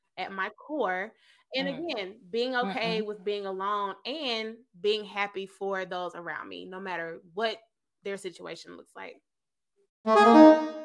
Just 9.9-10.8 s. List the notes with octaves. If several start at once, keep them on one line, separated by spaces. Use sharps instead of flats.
A3
G#4
A#3
D#4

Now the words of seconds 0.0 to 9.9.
at my core. And mm. again, being okay mm with being alone and being happy for those around me, no matter what their situation looks like.